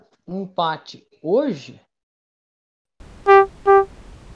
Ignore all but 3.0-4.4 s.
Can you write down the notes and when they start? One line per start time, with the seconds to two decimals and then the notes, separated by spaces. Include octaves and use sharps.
3.28 G4
3.67 G4